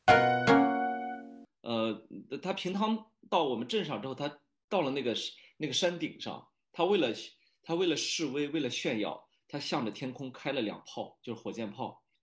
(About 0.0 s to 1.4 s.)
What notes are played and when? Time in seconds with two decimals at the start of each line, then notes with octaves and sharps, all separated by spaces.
0.08 B2 F4 A#4 F#5
0.47 A#3 C#4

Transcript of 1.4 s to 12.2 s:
呃，他平汤到我们镇上之后，他。到了那个那个山顶上，他为了他为了示威，为了炫耀，他向着天空开了两炮，就是火箭炮，